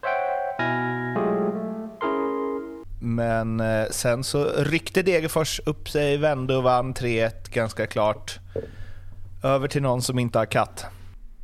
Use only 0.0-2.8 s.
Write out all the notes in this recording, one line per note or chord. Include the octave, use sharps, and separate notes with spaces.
C5 C#5 E5 F#5 G5
B2 E4 G#5 F6 G#6 A#6
F#3 G#3 A3 F4 G4 G#4
A3
C#4 E4 G#4 A#4 C6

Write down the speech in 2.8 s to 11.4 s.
Men eh, sen så ryckte Degerfors upp sig, vände och vann 3-1 ganska klart. Över till någon som inte har katt.